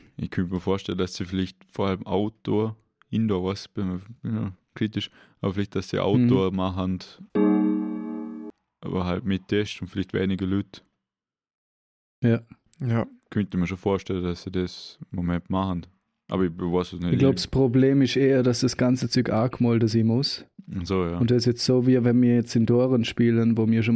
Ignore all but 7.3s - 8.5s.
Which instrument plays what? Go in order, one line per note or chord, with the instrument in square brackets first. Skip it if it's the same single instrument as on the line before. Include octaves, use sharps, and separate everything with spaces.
[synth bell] G3 A#3 D#4 G#4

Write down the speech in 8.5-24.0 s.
aber halt mit Test und vielleicht weniger Leute. Ja. Ja, Könnte mir schon vorstellen, dass sie das im Moment machen. Aber ich weiß es nicht. Ich glaube, das Problem ist eher, dass das ganze Zeug angemolden sein muss. so, ja. Und das ist jetzt so, wie wenn wir jetzt in Doren spielen, wo wir schon